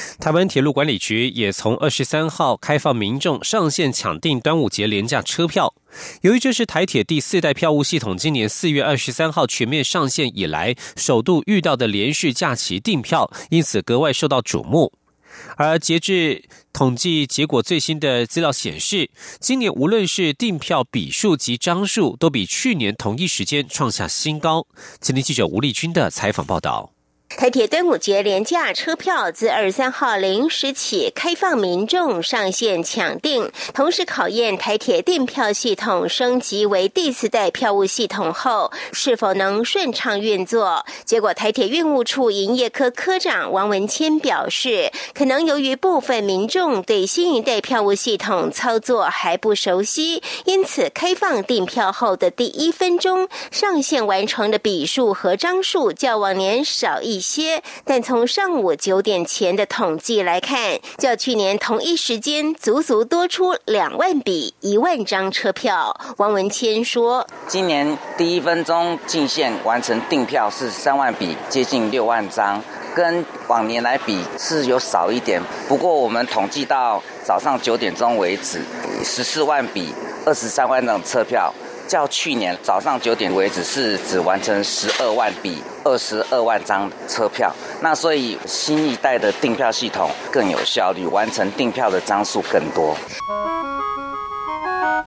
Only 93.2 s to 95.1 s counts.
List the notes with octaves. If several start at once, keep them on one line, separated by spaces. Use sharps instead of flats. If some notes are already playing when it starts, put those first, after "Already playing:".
Already playing: C#6
G#3
E4
C#4
G#4
C#4
G#4
G#4
D#4 C6
F#4 G#5
D#4 F#5